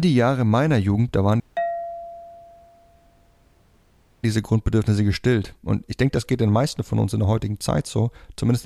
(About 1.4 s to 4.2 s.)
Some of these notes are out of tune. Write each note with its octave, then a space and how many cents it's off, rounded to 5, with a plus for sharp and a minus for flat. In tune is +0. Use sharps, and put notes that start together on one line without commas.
F5 -40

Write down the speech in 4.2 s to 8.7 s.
diese Grundbedürfnisse gestillt. Und ich denke, das geht den meisten von uns in der heutigen Zeit so, zumindest